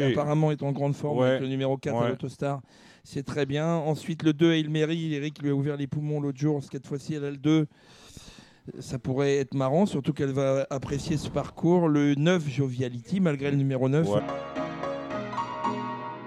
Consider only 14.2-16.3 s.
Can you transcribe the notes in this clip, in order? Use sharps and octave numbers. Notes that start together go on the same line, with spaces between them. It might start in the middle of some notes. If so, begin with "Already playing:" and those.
Already playing: C#2 C#3 E3 A#3 C#4 D#5
C#5
C#2 C#3 E3 A#3 C#4 D#5
C#5
B1 B2 G#3 D#5
B5
A#5 C#6
B2 G#3 A#5 C#6